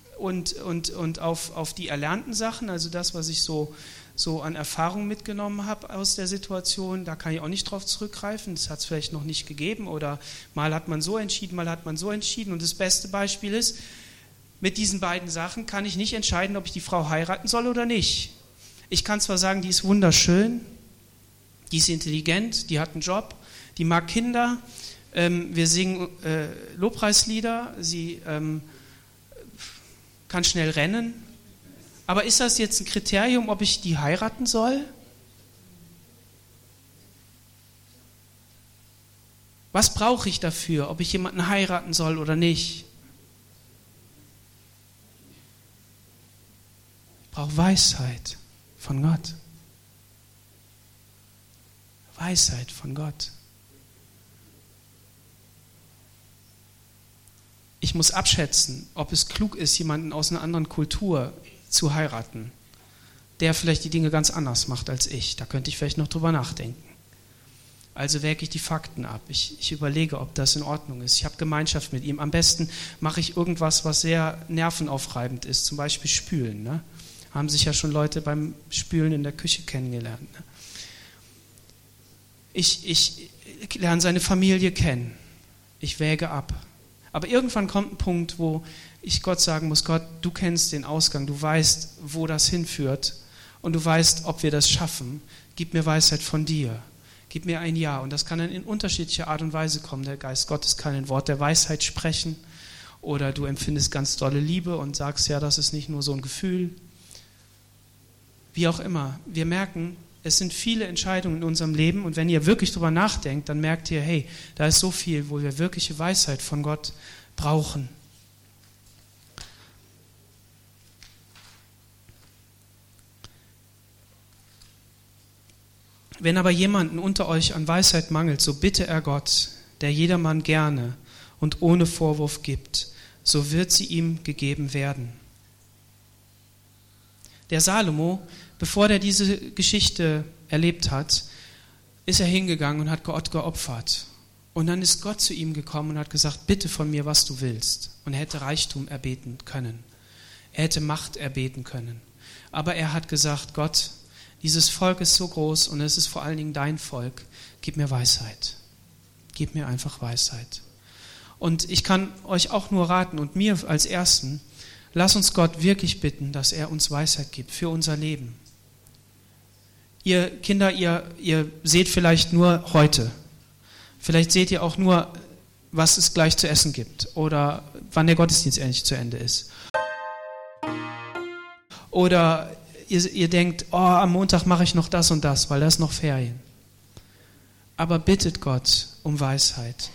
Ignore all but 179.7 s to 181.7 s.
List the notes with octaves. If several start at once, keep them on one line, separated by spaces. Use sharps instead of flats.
C5 D#5 A5 G6
A#2 D#4
F4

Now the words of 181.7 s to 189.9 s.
Oder ihr, ihr denkt, oh, am Montag mache ich noch das und das, weil da ist noch Ferien. Aber bittet Gott um Weisheit.